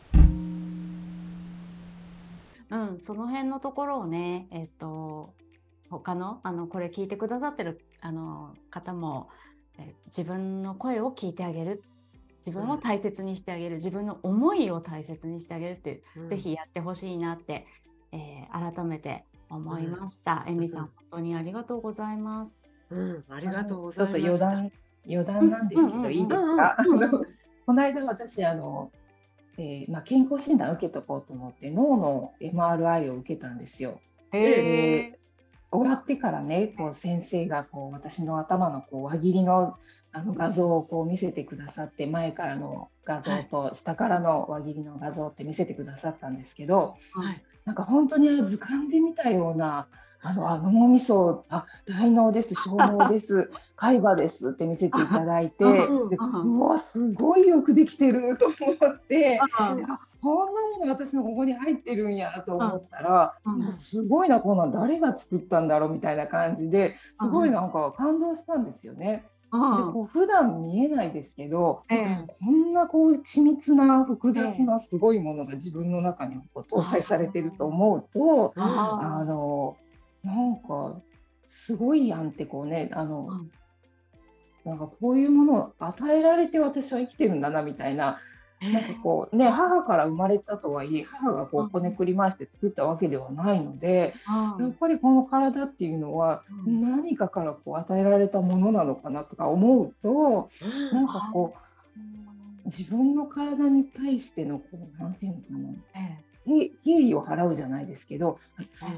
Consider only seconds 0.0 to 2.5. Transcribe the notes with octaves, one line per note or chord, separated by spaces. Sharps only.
F3 D#4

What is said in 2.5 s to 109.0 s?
うん、その辺のところをね、えっと、他のあのこれ聞いてくださってるあの方も、え自分の声を聞いてあげる。自分を大切にしてあげる。自分の思いを大切にしてあげるっていう、うん。ぜひやってほしいなって、えー改めて思いました。エミさん、うん本当にありがとうございます。うんありがとうごちょっとざいました。余談余談なんですけど、いいですか？この間私あの、えーまあ、健康診断を受けとこうと思って脳の MRI を受けたんですよ。へ終わってからねこう先生がこう私の頭のこう輪切りのあの画像をこう見せてくださって前からの画像と下からの輪切りの画像って見せてくださったんですけどはい。なんか本当にあの図鑑で見たようなあのあ脳みそあ大脳です小脳です 海馬ですって見せていただいてうわすごいよくできてると思って。こんなもの私のここに入ってるんやと思ったら、すごいなこんなん誰が作ったんだろうみたいな感じですごいなんか感動したんですよね。でうん。こう普段見えないですけどええ。こんなこう緻密な複雑なすごいものが自分の中にこう搭載されてると思うとああのなんかすごいやんってこうねあの、うん。なんかこういうものを与えられて私は生きてるんだなみたいななんかこうね母から生まれたとはいえ母がこうこねくり回して作ったわけではないのでやっぱりこの体っていうのはうん。何かからこう与えられたものなのかなとか思うとなんかこう自分の体に対してのこうなんていうのかな。え敬敬意を払うじゃないですけどうん。